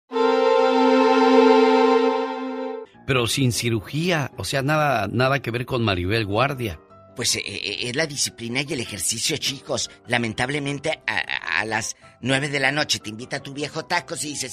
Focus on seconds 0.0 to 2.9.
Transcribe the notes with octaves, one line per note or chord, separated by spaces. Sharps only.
C4 A4 A#4 C5